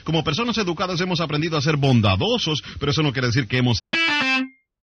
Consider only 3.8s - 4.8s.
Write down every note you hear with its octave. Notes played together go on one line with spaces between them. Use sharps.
E4
D4
C4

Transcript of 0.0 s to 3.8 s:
Como personas educadas hemos aprendido a ser bondadosos, pero eso no quiere decir que hemos